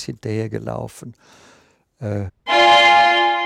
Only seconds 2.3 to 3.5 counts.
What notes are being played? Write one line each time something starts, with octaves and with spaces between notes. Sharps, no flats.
F4 D5 G#5 C6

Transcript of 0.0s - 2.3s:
hinterher gelaufen. Äh,